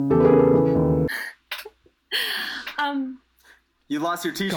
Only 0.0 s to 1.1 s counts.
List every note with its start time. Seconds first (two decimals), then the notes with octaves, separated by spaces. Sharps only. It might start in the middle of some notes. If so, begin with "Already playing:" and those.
Already playing: C#3
0.10 E2 G4 A4
0.20 B4
0.25 G#4 A#4
0.32 C#3
0.39 A4 B4
0.53 E3
0.75 D#2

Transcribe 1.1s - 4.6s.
um. You lost your T-shirt.